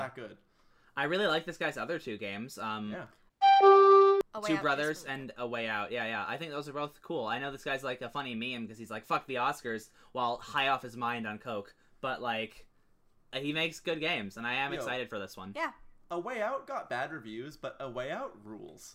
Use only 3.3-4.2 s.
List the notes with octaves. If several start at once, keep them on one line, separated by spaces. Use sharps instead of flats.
G5
G4